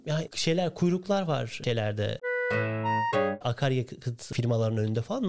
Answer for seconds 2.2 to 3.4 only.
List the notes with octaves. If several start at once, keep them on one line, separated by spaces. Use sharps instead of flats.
B4
A2 E3
A#5
G2 G3 G#4 C#5